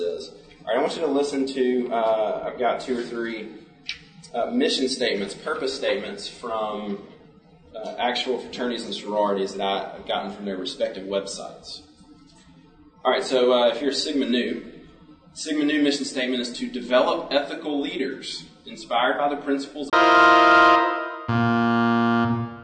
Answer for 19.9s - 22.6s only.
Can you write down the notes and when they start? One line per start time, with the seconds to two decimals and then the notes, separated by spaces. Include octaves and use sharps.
19.93 E4 F4 A#4 C5 D#5
21.28 A#2